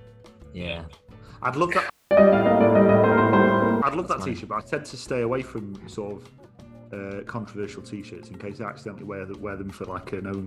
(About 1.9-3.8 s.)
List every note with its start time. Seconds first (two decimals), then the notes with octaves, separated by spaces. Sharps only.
2.11 D5
2.17 G3 D#5
2.32 A2 F5
2.46 A#3 D#5
2.60 A2 D5
2.75 G3 D#5
2.89 A2 D#5
3.04 A#3 C5
3.11 A#4
3.18 A2 C5
3.33 G3 C5
3.47 A2
3.62 A#3